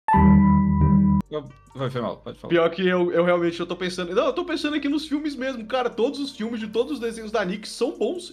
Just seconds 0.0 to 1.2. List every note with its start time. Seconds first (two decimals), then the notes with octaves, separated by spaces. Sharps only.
0.08 A5
0.13 E2 D#3 G3 B5
0.80 E2 D#3 G3